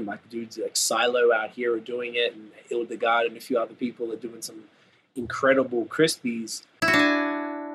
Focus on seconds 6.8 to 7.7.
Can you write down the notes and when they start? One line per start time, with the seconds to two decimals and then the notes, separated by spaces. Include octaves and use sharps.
6.82 E4
6.88 F#4
6.93 D4
6.99 G#5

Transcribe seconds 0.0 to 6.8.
Like dudes like Silo out here are doing it, and Hildegard and a few other people are doing some incredible crispies